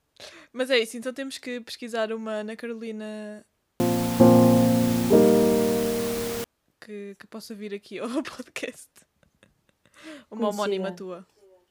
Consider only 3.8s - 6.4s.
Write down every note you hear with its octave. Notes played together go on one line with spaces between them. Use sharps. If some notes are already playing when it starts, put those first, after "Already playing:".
Already playing: A#2 F3 C4 F4
A#2 F3 C4 F4
G3 A#3 D#4